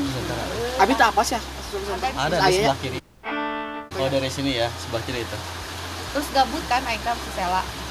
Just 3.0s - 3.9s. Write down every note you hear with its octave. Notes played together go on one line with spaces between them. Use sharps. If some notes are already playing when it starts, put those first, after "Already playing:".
A3 D4